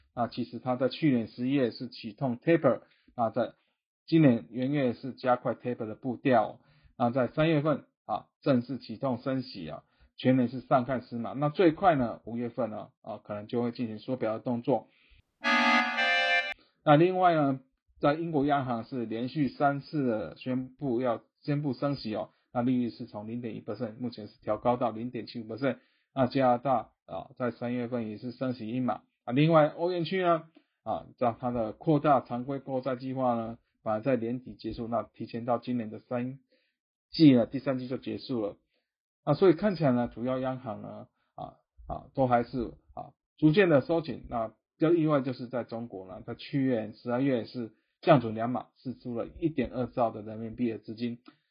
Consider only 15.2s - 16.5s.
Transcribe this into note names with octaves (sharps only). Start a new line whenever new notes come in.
A#3 B3 D4 C#5 E5 G#5
C5 D5 F5 G5